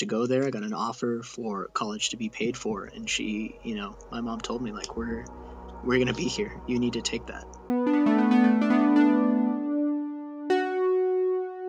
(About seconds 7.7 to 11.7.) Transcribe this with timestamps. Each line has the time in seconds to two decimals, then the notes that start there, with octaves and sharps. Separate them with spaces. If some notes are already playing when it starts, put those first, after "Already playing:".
Already playing: B3
7.87 D4
7.93 B3
8.06 A3
8.18 B3
8.31 B3
8.44 A3
8.61 D4
8.70 B3
8.96 D4
10.50 F#4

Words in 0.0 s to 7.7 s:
to go there. I got an offer for college to be paid for, and she, you know, my mom told me like we're we're gonna be here. You need to take that.